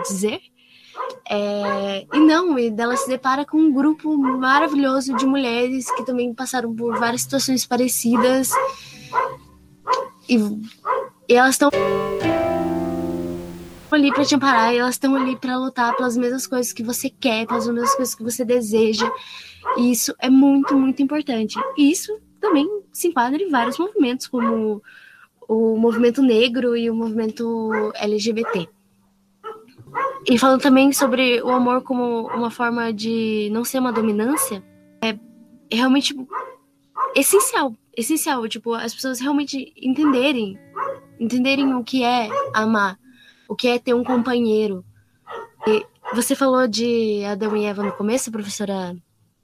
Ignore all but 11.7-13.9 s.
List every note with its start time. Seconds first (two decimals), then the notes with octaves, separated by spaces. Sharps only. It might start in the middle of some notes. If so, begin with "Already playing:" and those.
11.72 D3 G3 C#5
12.20 F2 F3 E4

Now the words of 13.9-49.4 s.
ali para te amparar, e elas estão ali para lutar pelas mesmas coisas que você quer, pelas mesmas coisas que você deseja. E isso é muito, muito importante. E isso também se enquadra em vários movimentos, como o movimento negro e o movimento LGBT. E falando também sobre o amor como uma forma de não ser uma dominância, é realmente tipo, essencial. Essencial, tipo, as pessoas realmente entenderem, entenderem o que é amar, o que é ter um companheiro. E você falou de Adão e Eva no começo, professora